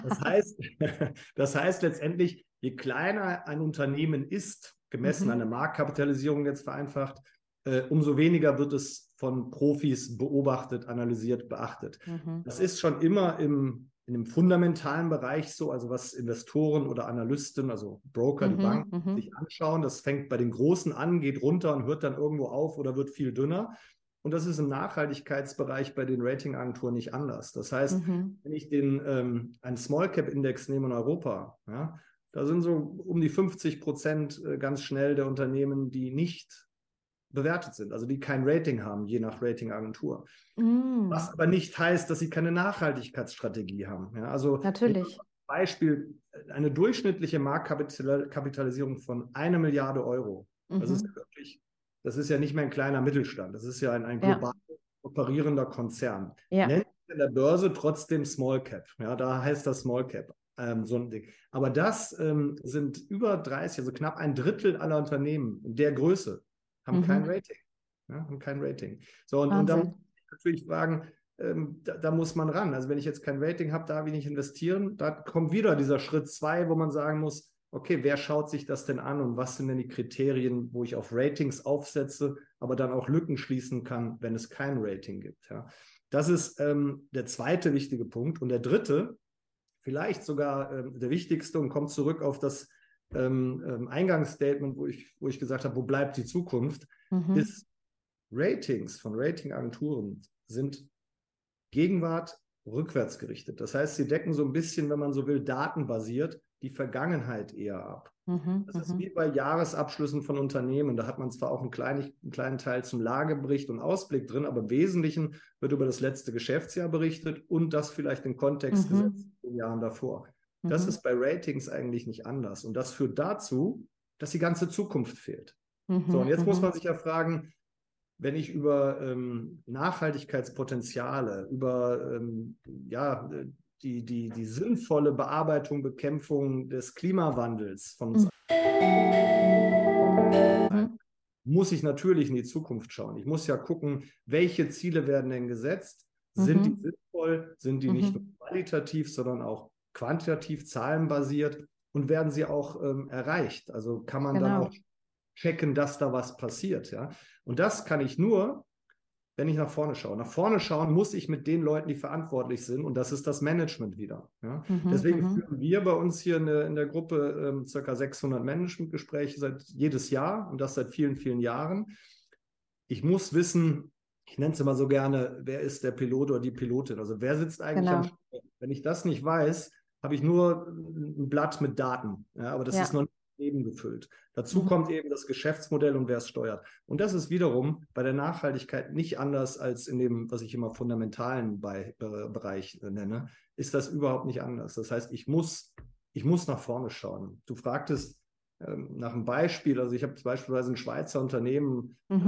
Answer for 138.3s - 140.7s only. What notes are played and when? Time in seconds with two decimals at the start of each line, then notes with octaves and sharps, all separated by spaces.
138.49 E4 E5
138.65 G4
138.80 F#3 F#5
138.96 A3
139.11 E4 E5
139.26 G4
139.42 F#3
139.57 A3
139.72 E4
139.87 G4
140.02 F#3
140.18 A3
140.32 E4 D5
140.48 G4